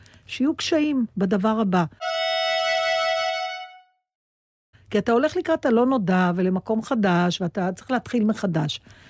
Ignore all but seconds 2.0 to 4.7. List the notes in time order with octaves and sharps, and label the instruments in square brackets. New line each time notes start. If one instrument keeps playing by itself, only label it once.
[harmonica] E5 F#5